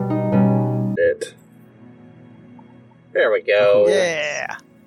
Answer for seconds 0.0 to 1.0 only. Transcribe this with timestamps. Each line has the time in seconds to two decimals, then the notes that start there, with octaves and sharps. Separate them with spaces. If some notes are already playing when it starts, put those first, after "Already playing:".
Already playing: B2 G3
0.10 D#4
0.32 B2 G3 C#4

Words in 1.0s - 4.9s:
it. There we go. Yeah.